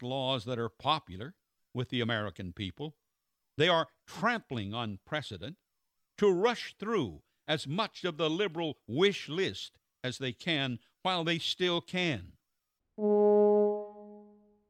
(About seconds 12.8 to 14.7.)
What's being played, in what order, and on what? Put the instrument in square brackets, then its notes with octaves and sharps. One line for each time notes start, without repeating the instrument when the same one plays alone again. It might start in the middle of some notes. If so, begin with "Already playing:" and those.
[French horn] G#3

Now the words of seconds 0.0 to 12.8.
laws that are popular with the American people, they are trampling on precedent to rush through as much of the liberal wish list as they can while they still can.